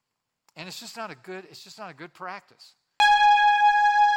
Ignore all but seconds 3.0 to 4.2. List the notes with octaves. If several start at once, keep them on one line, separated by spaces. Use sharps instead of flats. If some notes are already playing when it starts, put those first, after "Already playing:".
Already playing: G#5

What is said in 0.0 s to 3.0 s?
And it's just not a good, it's just not a good practice.